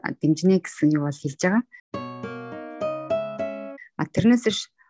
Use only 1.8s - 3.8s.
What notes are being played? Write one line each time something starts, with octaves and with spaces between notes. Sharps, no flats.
B2 C#5
A#3
D#4
C#3 D#5
G#3 E5
C#4 E5